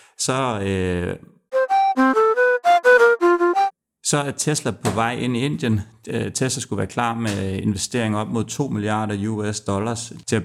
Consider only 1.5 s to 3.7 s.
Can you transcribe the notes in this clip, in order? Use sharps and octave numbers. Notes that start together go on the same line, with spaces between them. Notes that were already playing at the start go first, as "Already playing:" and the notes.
C5
G5
C4
A4
B4
F5
B4
A#4
F4
F4
G5